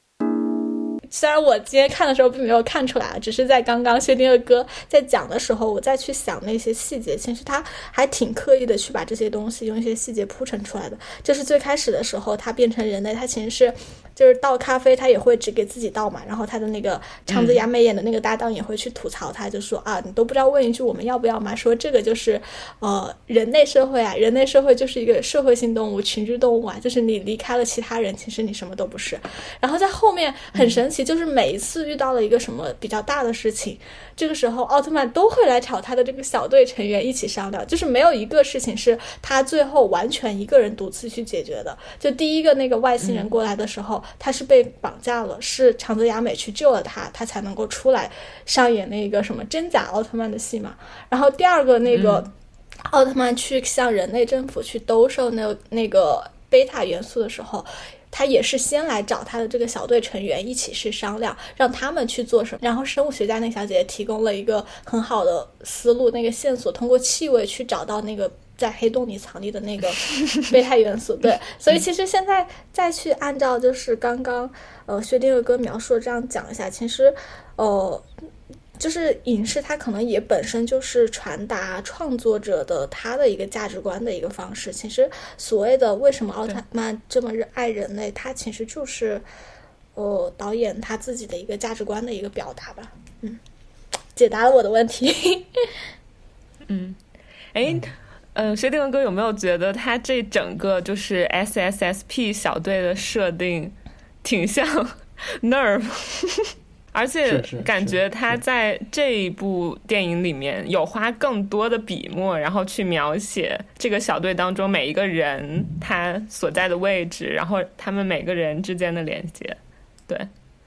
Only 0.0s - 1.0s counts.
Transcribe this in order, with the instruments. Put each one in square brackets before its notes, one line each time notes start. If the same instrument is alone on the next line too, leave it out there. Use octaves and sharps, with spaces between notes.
[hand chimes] A#3 D4 E4 G#4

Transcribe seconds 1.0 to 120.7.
虽然我今天看的时候并没有看出来，只是在刚刚薛定谔哥在讲的时候，我再去想那些细节，其实他还挺刻意的去把这些东西用一些细节铺陈出来的。就是最开始的时候，他变成人类，他其实是就是倒咖啡，他也会只给自己倒嘛。然后他的那个长泽雅美演的那个搭档也会去吐槽他，就说啊，你都不知道问一句我们要不要吗？说这个就是呃人类社会啊，人类社会就是一个社会性动物、群居动物啊，就是你离开了其他人，其实你什么都不是。然后在后面很神奇，就是每一次遇到了一个什么比较大的事情，这个时候奥特曼都会来找他的这个小队成员一起商量，就是没有一个事情是他最后完全一个人独自去解决的。就第一个那个外星人过来的时候，他是被绑架了，是长泽雅美去救了他，他才能够出来上演那个什么真假奥特曼的戏嘛。然后第二个那个奥特曼去向人类政府去兜售那那个贝塔元素的时候。他也是先来找他的这个小队成员一起去商量，让他们去做什么。然后生物学家那小姐姐提供了一个很好的思路，那个线索通过气味去找到那个在黑洞里藏匿的那个贝塔元素。对，所以其实现在再去按照就是刚刚呃薛定谔哥描述的这样讲一下，其实呃。就是影视，它可能也本身就是传达创作者的他的一个价值观的一个方式。其实所谓的为什么奥特曼这么热爱人类，它其实就是呃导演他自己的一个价值观的一个表达吧。嗯，解答了我的问题。嗯，哎，嗯，薛定谔哥有没有觉得他这整个就是 S S S P 小队的设定 挺像 Nerve？而且感觉他在这一部电影里面有花更多的笔墨，然后去描写这个小队当中每一个人他所在的位置，然后他们每个人之间的连接。对，